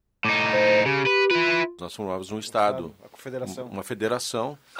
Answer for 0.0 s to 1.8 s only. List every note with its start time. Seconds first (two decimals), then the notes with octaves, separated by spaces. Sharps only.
0.25 A2 D#4 D6
0.53 C5
0.86 C#3 G4
1.06 B4
1.31 E4 F4 B4